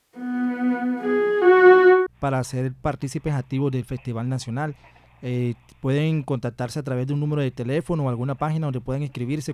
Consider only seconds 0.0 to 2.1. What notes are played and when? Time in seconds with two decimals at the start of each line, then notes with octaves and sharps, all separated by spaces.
0.18 B3
1.00 G#4
1.41 F#4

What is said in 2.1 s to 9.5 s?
para ser partícipes activos del festival nacional? Eh, pueden contactarse a través de un número de teléfono o alguna página donde pueden inscribirse.